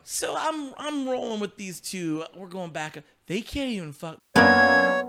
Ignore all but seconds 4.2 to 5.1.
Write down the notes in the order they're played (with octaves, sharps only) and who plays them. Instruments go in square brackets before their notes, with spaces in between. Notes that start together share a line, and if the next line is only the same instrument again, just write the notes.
[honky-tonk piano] F#2 A#3 D4 [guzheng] B3 A#4 [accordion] C#5 [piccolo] G#6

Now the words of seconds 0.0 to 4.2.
So I'm I'm rolling with these two. We're going back. They can't even fuck.